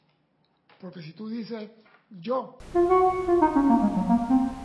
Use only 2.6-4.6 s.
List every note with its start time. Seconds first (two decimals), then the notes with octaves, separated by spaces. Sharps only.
2.75 F4
2.89 F#4
3.28 F4
3.42 D#4
3.55 C#4
3.69 A#3
3.82 G#3
3.96 F#3
4.09 A#3
4.30 C4